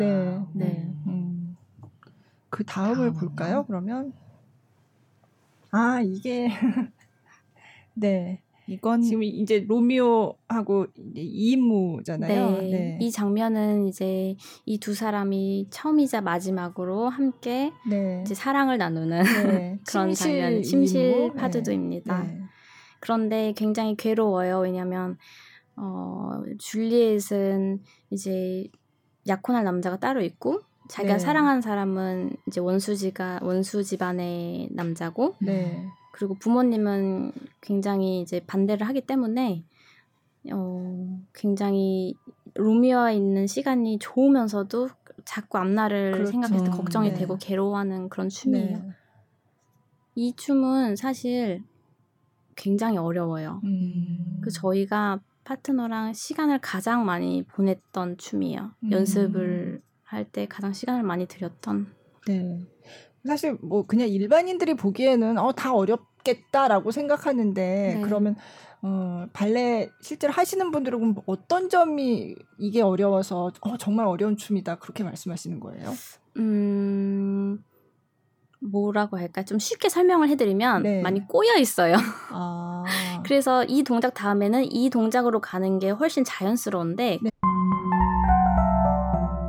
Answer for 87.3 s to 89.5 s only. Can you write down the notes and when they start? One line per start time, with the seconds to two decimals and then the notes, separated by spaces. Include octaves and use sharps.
87.43 F#3 C6
87.72 F#3 C6
87.92 A5
88.00 C2 A#5
88.24 G5
88.28 C2 F#5
88.46 F5
88.56 C2 E5
88.85 C2 D5
89.13 F3 E5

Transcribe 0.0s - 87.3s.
네. 네. 음. 그 다음을 볼까요? 그러면 아 이게 네. 이건 지금 이제 로미오하고 이제 2인무잖아요. 네. 네. 이 장면은 이제 이 두 사람이 처음이자 마지막으로 함께 네. 이제 사랑을 나누는 네. 그런 침실 장면, 침실 파두두입니다. 네. 그런데 굉장히 괴로워요. 왜냐하면 어, 줄리엣은 이제 약혼할 남자가 따로 있고 자기가 네. 사랑한 사람은 이제 원수지가 원수 집안의 남자고 네. 그리고 부모님은 굉장히 이제 반대를 하기 때문에 어 굉장히 로미오와 있는 시간이 좋으면서도 자꾸 앞날을 그렇죠. 생각했을 때 걱정이 네. 되고 괴로워하는 그런 춤이에요. 네. 이 춤은 사실 굉장히 어려워요. 음. 그 저희가 파트너랑 시간을 가장 많이 보냈던 춤이에요. 음. 연습을 할 때 가장 시간을 많이 들였던. 네. 사실 뭐 그냥 일반인들이 보기에는 어 다 어렵겠다라고 생각하는데 네. 그러면 어 발레 실제로 하시는 분들은 어떤 점이 이게 어려워서 어 정말 어려운 춤이다 그렇게 말씀하시는 거예요? 음 뭐라고 할까 좀 쉽게 설명을 해드리면 네. 많이 꼬여 있어요. 아. 그래서 이 동작 다음에는 이 동작으로 가는 게 훨씬 자연스러운데 네.